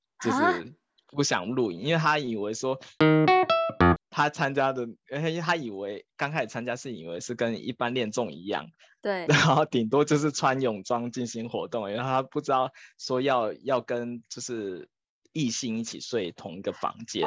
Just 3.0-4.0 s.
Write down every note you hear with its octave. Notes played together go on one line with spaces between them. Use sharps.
D#3
F#4
E5
F2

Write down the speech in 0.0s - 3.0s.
就是不想录影，因为他以为说。